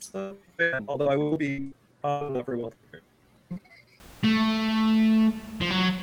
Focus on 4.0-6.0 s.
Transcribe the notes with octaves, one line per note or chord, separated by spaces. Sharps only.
A3
F3
F#3